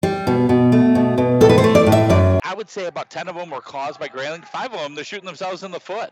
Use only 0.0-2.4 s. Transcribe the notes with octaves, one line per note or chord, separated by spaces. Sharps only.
G3
B2
B2
A3
B2
B2
A2 A4
B4
C5
A3
D5
A2
E5
F#2 D5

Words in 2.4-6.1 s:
I would say about 10 of them were caused by Grayling. Five of them, they're shooting themselves in the foot.